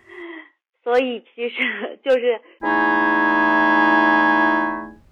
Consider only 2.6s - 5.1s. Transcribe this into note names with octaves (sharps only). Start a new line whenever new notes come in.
E2 G#3 A3 D#4 E4 G#5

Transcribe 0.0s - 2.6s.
所以其实 就是，